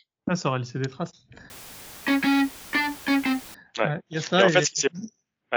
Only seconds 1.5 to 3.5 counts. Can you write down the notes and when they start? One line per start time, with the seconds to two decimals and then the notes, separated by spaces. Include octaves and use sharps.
2.08 C#4
2.24 C#4
2.75 D4
3.08 C#4
3.26 C4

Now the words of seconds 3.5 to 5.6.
Ouais. y a ça, en fait, ce qui s'est